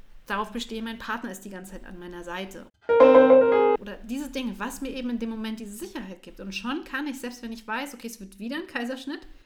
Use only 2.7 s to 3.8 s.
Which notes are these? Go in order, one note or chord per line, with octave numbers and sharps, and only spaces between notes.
A#4
C4 C5
C4 C5
C5
A#4
G#4